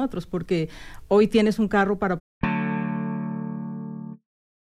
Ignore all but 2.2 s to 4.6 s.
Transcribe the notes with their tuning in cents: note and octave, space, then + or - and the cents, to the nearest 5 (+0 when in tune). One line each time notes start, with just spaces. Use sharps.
D3 +15 F#3 +0 A3 +25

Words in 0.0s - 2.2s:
otros, porque hoy tienes un carro para